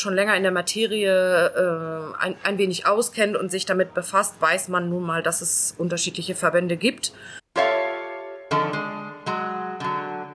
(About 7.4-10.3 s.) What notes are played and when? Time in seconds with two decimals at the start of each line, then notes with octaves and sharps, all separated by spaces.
7.56 F4 G4 A4 C#5 E5 F5
8.51 D3 D#3 F3 A4
8.73 G#3
9.26 F#3 G#3
9.80 D3 F#3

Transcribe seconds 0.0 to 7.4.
schon länger in der Materie äh, ein, ein wenig auskennt und sich damit befasst, weiß man nun mal, dass es unterschiedliche Verbände gibt